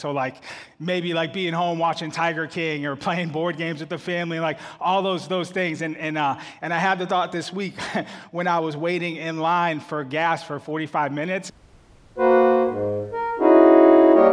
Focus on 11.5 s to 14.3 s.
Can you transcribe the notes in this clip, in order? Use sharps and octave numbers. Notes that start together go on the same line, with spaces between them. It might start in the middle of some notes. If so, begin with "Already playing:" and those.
A#3 F#4 B4 C5
G#2
A#4
C#4 D#4 E4 F#4 G#4
G3 A#3 G4 A#4 C#5 D#5